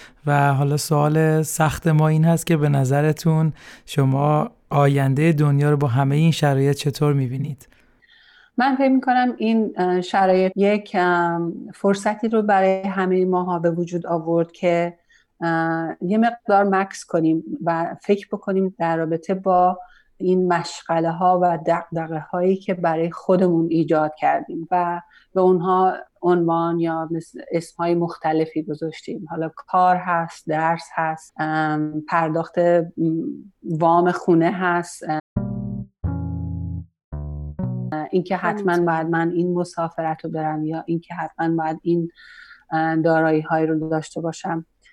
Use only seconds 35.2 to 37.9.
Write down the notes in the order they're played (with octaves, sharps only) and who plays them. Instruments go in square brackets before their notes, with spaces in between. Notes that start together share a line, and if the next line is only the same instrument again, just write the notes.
[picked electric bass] A1 B2 G3 A#3
F2 A#2 E3 C#4
D2
B2 F#3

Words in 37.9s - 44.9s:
اینکه حتما باید من این مسافرت رو برم یا اینکه حتما باید این دارایی های رو داشته باشم.